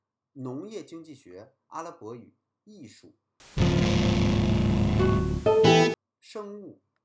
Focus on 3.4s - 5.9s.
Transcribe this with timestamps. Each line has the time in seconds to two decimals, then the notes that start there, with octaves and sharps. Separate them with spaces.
3.58 D1 G2 C#3 F3
3.82 G#2 A#3
4.99 F#4
5.46 A4 D#5
5.64 E3 B3 G4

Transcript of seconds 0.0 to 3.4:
农业经济学、阿拉伯语、艺术、